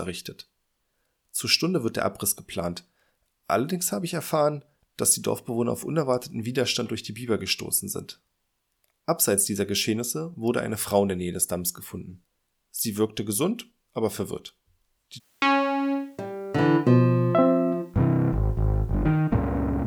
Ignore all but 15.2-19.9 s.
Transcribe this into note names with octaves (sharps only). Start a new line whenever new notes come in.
C#4
G3
D3 E3
B2 F3
C4 E5
G2 C3 E3
G#1
G#1
G1 G2
D#3
C#2 G2 A#2 C#3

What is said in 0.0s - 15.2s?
errichtet. Zur Stunde wird der Abriss geplant. Allerdings habe ich erfahren, dass die Dorfbewohner auf unerwarteten Widerstand durch die Biber gestoßen sind. Abseits dieser Geschehnisse wurde eine Frau in der Nähe des Damms gefunden. Sie wirkte gesund, aber verwirrt. Die